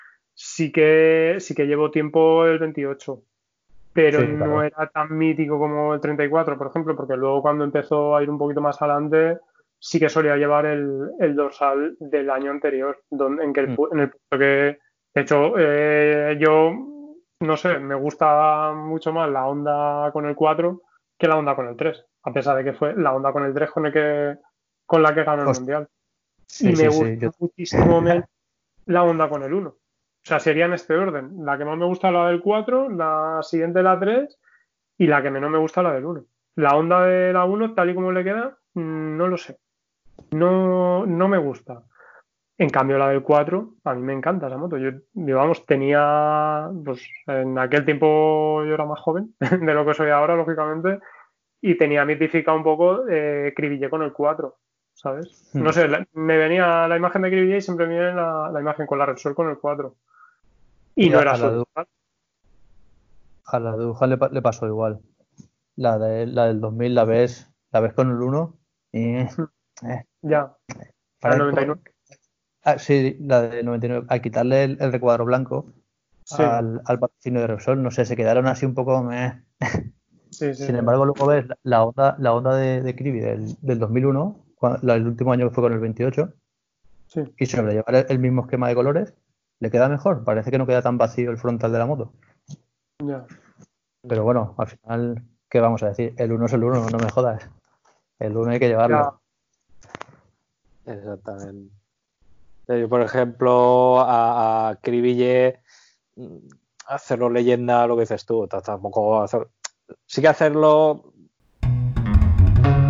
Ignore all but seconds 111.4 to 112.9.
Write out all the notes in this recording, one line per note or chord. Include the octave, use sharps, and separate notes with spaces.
B2
A#2
G#2
E2
F2
F#2
G2
B2
C#3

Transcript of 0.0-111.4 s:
sí que, sí que llevo tiempo el 28, pero Sí, no claro. era tan mítico como el 34, por ejemplo, porque luego cuando empezó a ir un poquito más adelante, sí que solía llevar el, el dorsal del año anterior, donde, en, que el, Mm. en el punto que, de hecho, eh, yo, no sé, me gusta mucho más la onda con el 4 que la onda con el 3, a pesar de que fue la onda con el 3 con, el que, con la que ganó el Hostia. Mundial. Sí, y me sí, gusta yo- muchísimo menos la onda con el 1. O sea, sería en este orden. La que más me gusta la del 4, la siguiente la 3 y la que menos me gusta la del 1. La onda de la 1, tal y como le queda, mm, no lo sé. No, no me gusta. En cambio, la del 4, a mí me encanta esa moto. Yo, vamos, tenía, pues en aquel tiempo yo era más joven de lo que soy ahora, lógicamente, y tenía mitificado un poco eh, Cribillé con el 4, ¿sabes? Hmm. No sé, la- me venía la imagen de Cribillé y siempre me viene la, la imagen con la Repsol con el 4. Y Y no era du- A la de Wuhan le, pa- le pasó igual. La, de, la del 2000 la ves, la ves con el 1 y... eh, Ya, para- la 99. Ah, sí, la de 99. Al quitarle el, el recuadro blanco Sí, al, al patrocinio de Repsol, no sé, se quedaron así un poco... meh. sí, sí. Sin embargo, luego ves la, onda, la onda de, de Krivi del, del 2001, cua- la- el último año que fue con el 28, sí. y sobre llevar el, el mismo esquema de colores, le queda mejor. Parece que no queda tan vacío el frontal de la moto. Ya. Pero bueno, al final, ¿qué vamos a decir? El 1 es el 1, no me jodas. El 1 hay que llevarlo. Exactamente. Eh, Yo, por ejemplo, a, a Cribillé, mm, hacerlo leyenda, lo que dices tú, tampoco hacer. Sí que hacerlo,